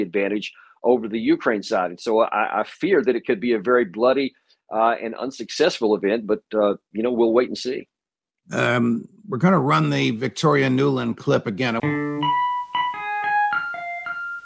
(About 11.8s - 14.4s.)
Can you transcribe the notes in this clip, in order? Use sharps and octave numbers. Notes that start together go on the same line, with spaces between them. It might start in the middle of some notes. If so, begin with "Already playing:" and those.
D3
B5
B5
G#4
G#5
F6
F5
F6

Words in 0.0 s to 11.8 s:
advantage over the Ukraine side. And so I, I fear that it could be a very bloody uh, and unsuccessful event, but, uh, you know, we'll wait and see. Um, we're going to run the Victoria Nuland clip again. I